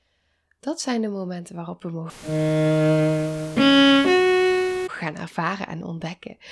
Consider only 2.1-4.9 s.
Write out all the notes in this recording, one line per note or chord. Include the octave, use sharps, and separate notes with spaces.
D#3
C#4
F#4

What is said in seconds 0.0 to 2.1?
Dat zijn de momenten waarop we mogen